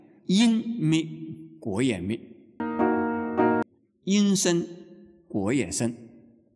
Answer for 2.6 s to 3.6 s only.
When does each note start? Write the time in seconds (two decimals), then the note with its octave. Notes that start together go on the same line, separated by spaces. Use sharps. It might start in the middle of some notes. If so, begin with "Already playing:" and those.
Already playing: A#3 D#4
2.79 A#3 D#4 F#4
3.38 A#3 D#4 F#4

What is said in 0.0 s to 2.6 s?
因灭果也灭，